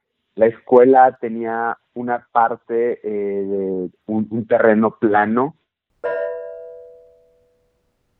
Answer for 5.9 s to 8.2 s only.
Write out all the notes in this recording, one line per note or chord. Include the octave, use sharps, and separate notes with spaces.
B4 D5 E5 B5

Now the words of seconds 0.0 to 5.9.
la escuela tenía una parte eh, un, terreno plano,